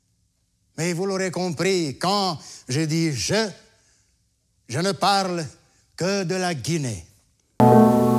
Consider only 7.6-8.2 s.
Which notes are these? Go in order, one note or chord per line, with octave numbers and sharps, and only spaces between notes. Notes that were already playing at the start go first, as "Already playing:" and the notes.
Already playing: B2 A3
A3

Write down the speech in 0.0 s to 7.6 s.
Mais vous l'aurez compris, quand je dis je, je ne parle que de la Guinée